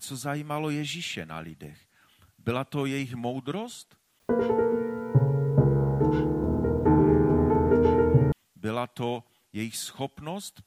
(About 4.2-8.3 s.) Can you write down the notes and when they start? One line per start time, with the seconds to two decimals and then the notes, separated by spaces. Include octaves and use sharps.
4.29 A#3 B4
4.39 A#4
4.49 A4
4.58 A#4
4.72 A#3
5.14 C#3
5.57 C#2
6.00 D#2 A4
6.43 E1
6.64 A#4
6.85 D#2 A4
6.98 G4
7.07 G#4
7.28 E1 G#4
7.50 A4
7.71 E1 A#4
7.85 A4
7.98 A#4
8.14 C#3